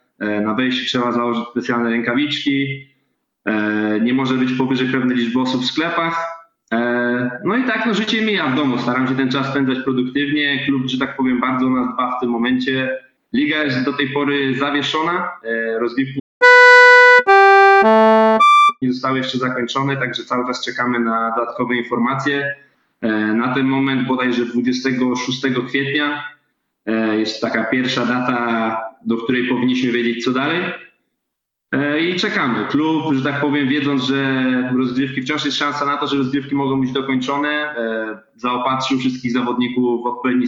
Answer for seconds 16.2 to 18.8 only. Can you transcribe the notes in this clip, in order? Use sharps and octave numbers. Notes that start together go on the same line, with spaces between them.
B4
G4
A3
D6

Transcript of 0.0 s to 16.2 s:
E, Na wejściu trzeba założyć specjalne rękawiczki. E, Nie może być powyżej pewnej liczby osób w sklepach. E, No i tak, no życie mija w domu. Staram się ten czas spędzać produktywnie. Klub, że tak powiem, bardzo nas dba w tym momencie. Liga jest do tej pory zawieszona. E, Rozgrywki